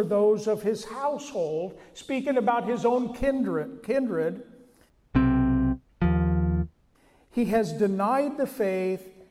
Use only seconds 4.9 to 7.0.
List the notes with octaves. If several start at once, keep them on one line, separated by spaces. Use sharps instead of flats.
B1 C3 C4
D#2 F3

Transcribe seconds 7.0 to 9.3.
he has denied the faith